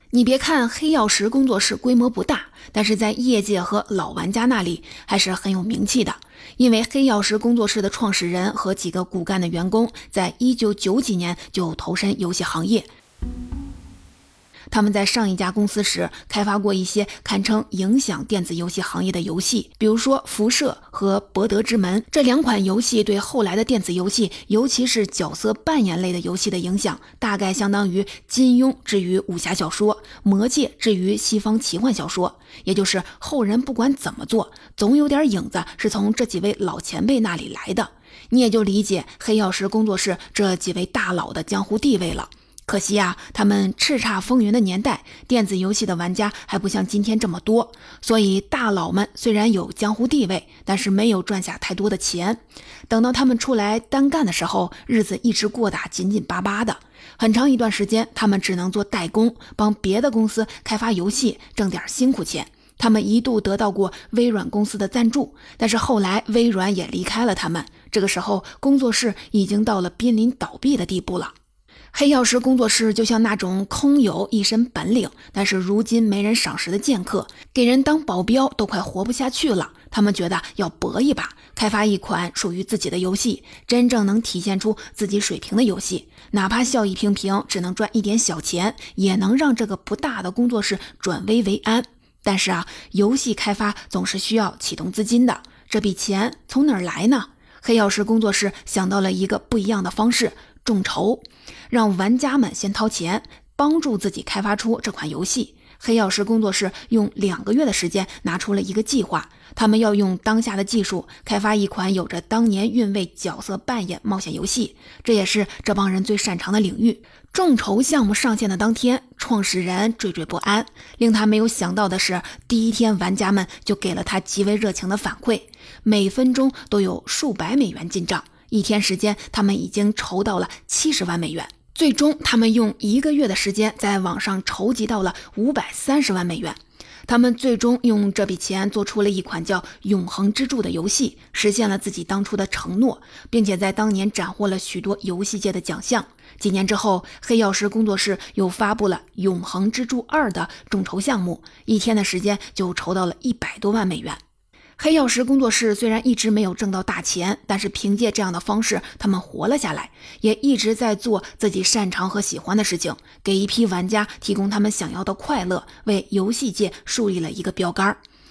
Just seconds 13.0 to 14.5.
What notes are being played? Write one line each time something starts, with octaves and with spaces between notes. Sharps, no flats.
B3
C#4